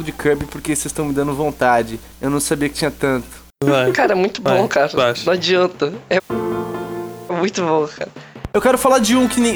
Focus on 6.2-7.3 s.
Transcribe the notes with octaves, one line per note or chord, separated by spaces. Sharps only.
A#2 F3 A3 F4
F4
F4